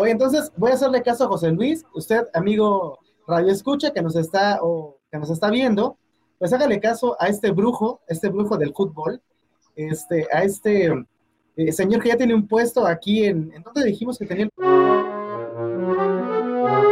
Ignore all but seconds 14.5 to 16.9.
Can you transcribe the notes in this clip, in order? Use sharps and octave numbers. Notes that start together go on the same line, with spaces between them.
C#3 F#4
G#3
G#3
A#2
A#2
F#3
F#4
F#3 G4
B3
A4
B3
C3 G#4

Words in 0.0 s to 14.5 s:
Oye, entonces voy a hacerle caso a José Luis. Usted, amigo Radio Escucha, que nos está, o que nos está viendo, pues hágale caso a este brujo, este brujo del fútbol, este, a este eh, señor que ya tiene un puesto aquí en, ¿en dónde dijimos que tenía el